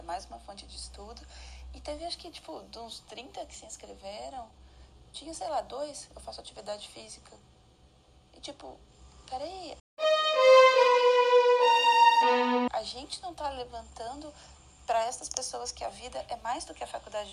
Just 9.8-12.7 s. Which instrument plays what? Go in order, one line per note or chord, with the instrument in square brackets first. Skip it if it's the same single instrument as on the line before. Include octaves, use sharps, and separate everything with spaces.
[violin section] D#5
C5
B4
A#5
B3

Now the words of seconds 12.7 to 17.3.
a gente não tá levantando para essas pessoas que a vida é mais do que a faculdade